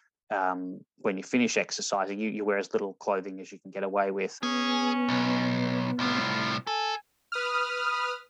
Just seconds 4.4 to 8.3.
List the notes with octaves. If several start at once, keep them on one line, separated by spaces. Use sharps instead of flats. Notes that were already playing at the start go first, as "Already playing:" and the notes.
B3 C#4 G#4
B1
C2 A2 F4
A4 G#5
B4 D#6 F6